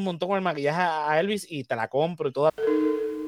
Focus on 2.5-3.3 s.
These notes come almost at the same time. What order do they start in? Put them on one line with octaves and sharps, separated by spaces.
A4 A#4 D#4